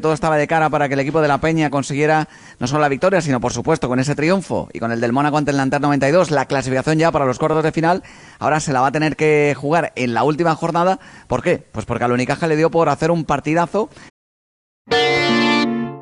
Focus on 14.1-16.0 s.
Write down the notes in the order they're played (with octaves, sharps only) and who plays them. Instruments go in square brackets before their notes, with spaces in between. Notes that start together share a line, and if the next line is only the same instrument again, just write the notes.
[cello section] C#3 F4 A4 [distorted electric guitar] D4 [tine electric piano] A#4 F#5 A6
[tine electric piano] A#3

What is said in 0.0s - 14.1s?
todo estaba de cara para que el equipo de la Peña consiguiera no solo la victoria, sino por supuesto con ese triunfo y con el del Mónaco ante el Lanter 92, la clasificación ya para los cuartos de final, ahora se la va a tener que jugar en la última jornada. ¿Por qué? Pues porque al Unicaja le dio por hacer un partidazo